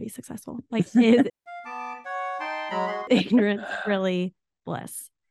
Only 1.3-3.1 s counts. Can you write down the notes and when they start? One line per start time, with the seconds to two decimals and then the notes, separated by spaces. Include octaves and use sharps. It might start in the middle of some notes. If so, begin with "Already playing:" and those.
1.47 F5
1.65 B3 A5 D6
2.05 C#5 F#5
2.40 D#4 G5 A5 C6
2.70 F#3 G#3 A#5 B5
2.87 G#3 F#4 G#4 C6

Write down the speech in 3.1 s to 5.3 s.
ignorance really bliss?